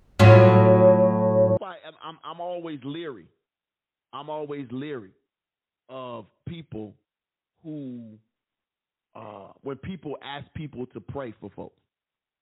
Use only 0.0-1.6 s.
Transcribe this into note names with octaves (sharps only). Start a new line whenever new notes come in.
A2 F#3 F4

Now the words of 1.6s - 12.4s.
why I'm, I'm, I'm always leery. I'm always leery of people who uh, when people ask people to pray for folks.